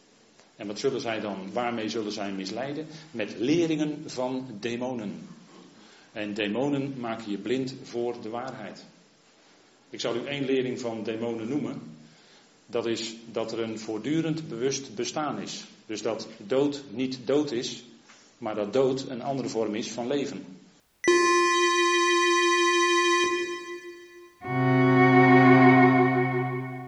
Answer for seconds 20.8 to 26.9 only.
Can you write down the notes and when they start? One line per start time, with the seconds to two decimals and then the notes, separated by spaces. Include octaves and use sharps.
21.04 F4 B6
24.46 C3 F#4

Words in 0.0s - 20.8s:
En wat zullen zij dan, waarmee zullen zij misleiden? Met leringen van demonen. En demonen maken je blind voor de waarheid. Ik zal u één lering van demonen noemen. Dat is dat er een voortdurend bewust bestaan is. Dus dat dood niet dood is, maar dat dood een andere vorm is van leven.